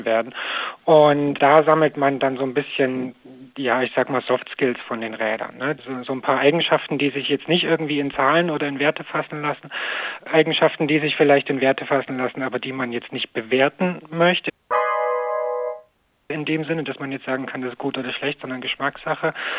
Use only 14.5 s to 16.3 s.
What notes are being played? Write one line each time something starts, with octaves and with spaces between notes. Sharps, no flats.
B4 D5 D#5 G#5 B5 C6